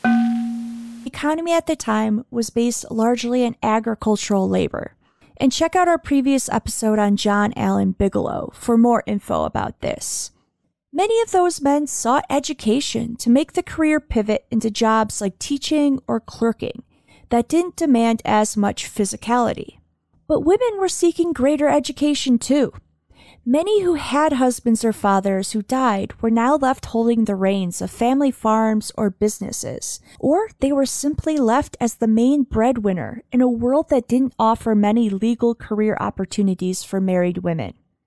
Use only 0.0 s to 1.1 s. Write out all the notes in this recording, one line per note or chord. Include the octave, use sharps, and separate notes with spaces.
A#3